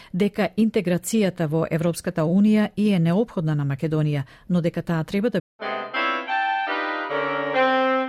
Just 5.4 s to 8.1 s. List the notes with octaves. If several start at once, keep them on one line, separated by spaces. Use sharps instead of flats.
C3 G#3 A3 B3 C4 D4
B3 C4 D4 E4 F4 C#5
G5 A5
D4 D#4 F4 G4 B4
D3 C#4 A#4
C4